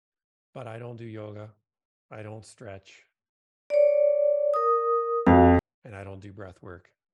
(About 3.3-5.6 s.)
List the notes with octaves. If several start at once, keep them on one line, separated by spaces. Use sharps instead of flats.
C#5 D5
A#4 D#6
F2 F#4 F5